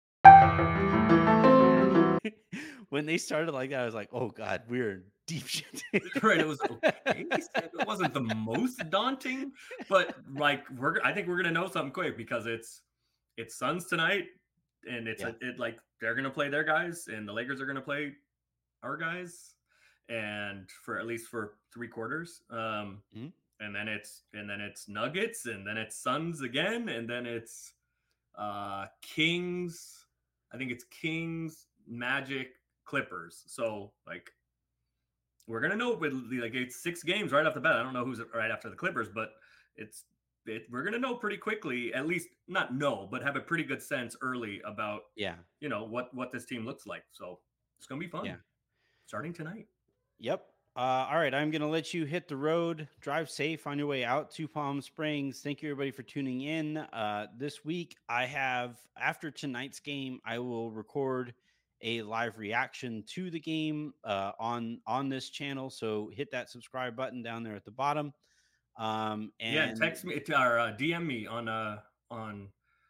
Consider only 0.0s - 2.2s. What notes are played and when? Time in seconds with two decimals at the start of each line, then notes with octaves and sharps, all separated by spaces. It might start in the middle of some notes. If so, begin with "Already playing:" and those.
0.25 E2 G5
0.42 E2
0.59 E2
0.75 G3
0.93 A2
1.09 E3
1.27 A3
1.44 C4
1.60 F#3
1.77 G3
1.95 E3